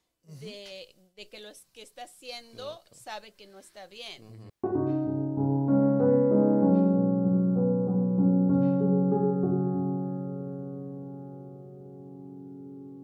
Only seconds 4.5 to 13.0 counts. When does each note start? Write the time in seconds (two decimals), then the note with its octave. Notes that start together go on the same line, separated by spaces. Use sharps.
4.63 F#4
4.75 C#3 D#4
5.06 C#3
5.37 C#3
5.68 G#3 C#4
6.00 C#3 B3
6.31 G#3 D#4
6.62 F#3 C#4
6.93 B2
7.24 F#3
7.55 B2 B3
7.87 F#3 B3
8.18 F#3 C#4
8.49 C#3 C#4
8.80 F#3 G#4
9.11 F#3 G#4
9.43 C#3 F#4
9.74 C#3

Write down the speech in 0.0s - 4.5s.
de, de que lo es- que está haciendo sabe que no está bien.